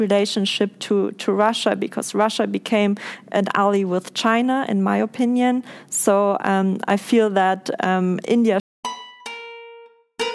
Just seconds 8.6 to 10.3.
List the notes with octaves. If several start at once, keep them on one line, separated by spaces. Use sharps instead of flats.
B5
A#4
A#4 B4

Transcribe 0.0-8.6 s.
relationship to to Russia, because Russia became an ally with China, in my opinion. So um, I feel that. Um, India